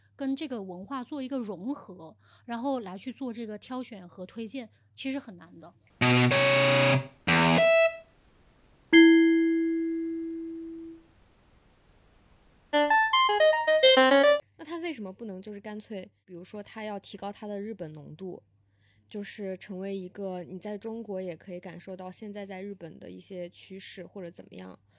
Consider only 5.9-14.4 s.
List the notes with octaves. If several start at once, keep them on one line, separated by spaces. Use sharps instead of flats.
B2
C3 C#5
E2
E5
E4 G#6 C7 G7
D4
A5
C6
G#4
D#5
A#5
D#5
C5
C4
C#4
D5